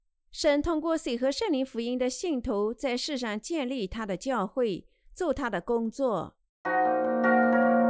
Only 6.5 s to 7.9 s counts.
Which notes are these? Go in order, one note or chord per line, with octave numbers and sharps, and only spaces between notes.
F3 D#4 F#4
A#2
A#2
F3 F#4 A#4
A#2
A#4 C#5
A#2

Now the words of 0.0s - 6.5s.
神通过水和圣灵福音的信徒在世上建立他的教会，做他的工作。